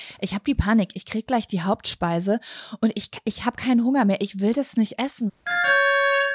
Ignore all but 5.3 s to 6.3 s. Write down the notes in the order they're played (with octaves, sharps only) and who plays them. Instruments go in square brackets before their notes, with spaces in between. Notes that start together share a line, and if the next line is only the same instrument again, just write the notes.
[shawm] F5 [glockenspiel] G#6 A6
[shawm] C#5 [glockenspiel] G6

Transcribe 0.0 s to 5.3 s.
Ich habe die Panik. Ich krieg gleich die Hauptspeise und ich, ich habe keinen Hunger mehr. Ich will das nicht essen.